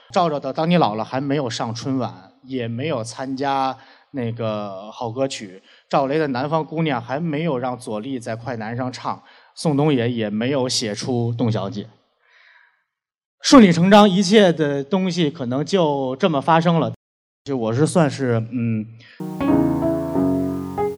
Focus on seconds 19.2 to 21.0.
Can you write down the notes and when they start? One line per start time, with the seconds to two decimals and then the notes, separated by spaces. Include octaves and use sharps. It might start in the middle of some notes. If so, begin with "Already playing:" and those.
Already playing: D#3 F#3
19.40 C#4
19.48 E2 C#3 E3 D#4
19.82 E4
20.15 F#2 C#3 F#3
20.78 G#4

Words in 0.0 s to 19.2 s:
赵赵的《当你老了》还没有上春晚，也没有参加。那个好歌曲，赵雷的《南方姑娘》还没有让左立在快男上唱，宋冬野也没有写出《董小姐》。顺理成章，一切的东西可能就这么发生了。就我是算是嗯，